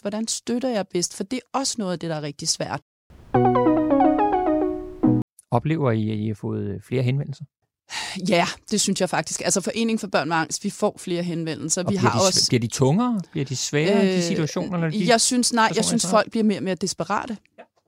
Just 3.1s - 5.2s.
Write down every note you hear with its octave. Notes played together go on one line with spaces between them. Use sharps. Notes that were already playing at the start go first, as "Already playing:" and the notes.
B2 B3 F#4 F#5
F#4 F#5
B4 B5
D#4 D#5
D#4 D#5
C#4 C#5
F#5
D#4 D#5
G#4 G#5
F#4 F#5
D#4 D#5
F#4
B2 G#3 B3 D#4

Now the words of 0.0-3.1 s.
Hvordan støtter jeg bedst? For det er også noget af det, der er rigtig svært.